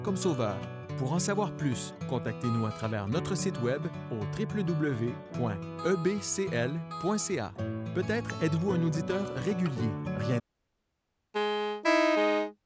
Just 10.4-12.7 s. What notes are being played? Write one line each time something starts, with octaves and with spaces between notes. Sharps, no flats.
G#3
D#4 E4
G#3